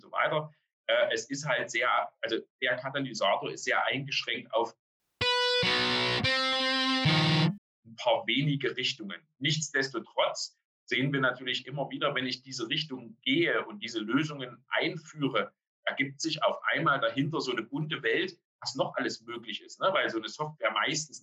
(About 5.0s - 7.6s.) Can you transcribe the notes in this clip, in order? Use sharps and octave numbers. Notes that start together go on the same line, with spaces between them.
B4
F#3 B3
C4
D#3 F3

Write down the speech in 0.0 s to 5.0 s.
so weiter. Äh, es ist halt sehr, also der Katalysator ist sehr eingeschränkt auf